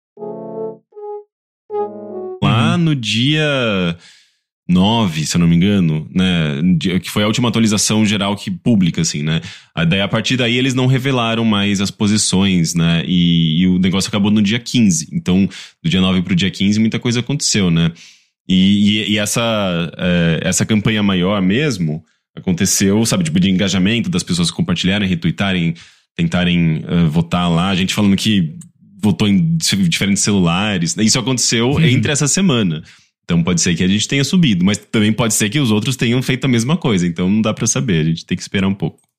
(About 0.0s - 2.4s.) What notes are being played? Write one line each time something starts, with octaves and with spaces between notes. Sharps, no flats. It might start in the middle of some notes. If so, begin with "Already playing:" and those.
C#3 F3 A3 G#4
A4
G#4
A2 G#3 G#4
F#4